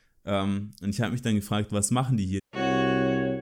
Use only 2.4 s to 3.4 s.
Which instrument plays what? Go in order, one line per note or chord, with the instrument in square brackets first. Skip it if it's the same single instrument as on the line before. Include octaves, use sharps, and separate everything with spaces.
[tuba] C2 [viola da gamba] F#4 [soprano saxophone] C#5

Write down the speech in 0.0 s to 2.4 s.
Ähm, und ich habe mich dann gefragt, was machen die hier?